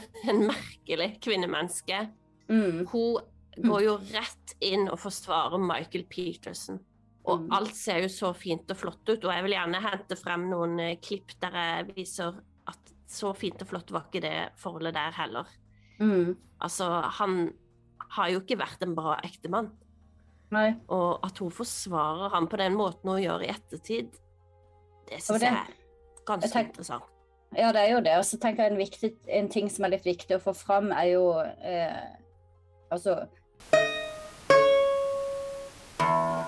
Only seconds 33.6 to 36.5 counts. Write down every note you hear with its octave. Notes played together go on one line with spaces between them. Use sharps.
D#5
C#5
E2